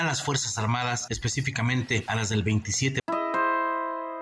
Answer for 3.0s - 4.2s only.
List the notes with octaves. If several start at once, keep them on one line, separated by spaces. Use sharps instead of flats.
E4 D#5
C5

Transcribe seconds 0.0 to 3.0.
las Fuerzas Armadas, específicamente a las del 27